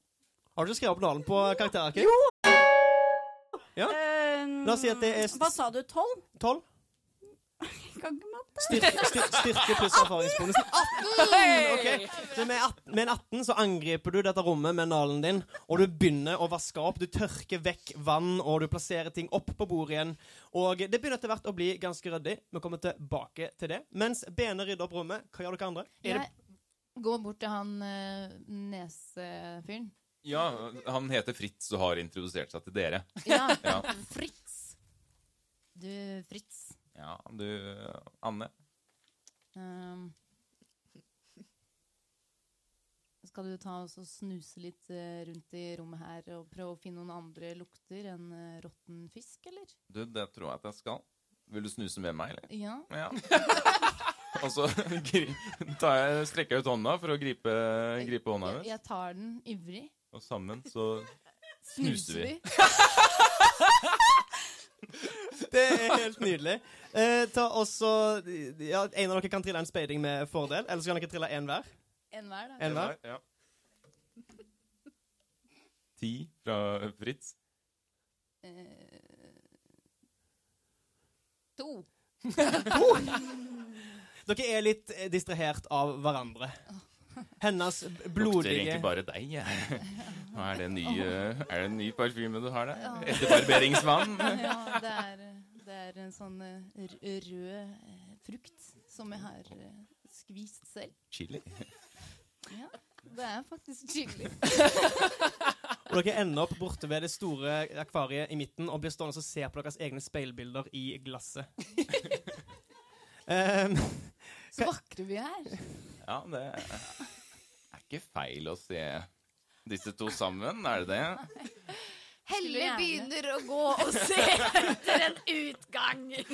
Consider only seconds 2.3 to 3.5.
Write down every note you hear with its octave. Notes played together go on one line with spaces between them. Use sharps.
C#5 D5 G#5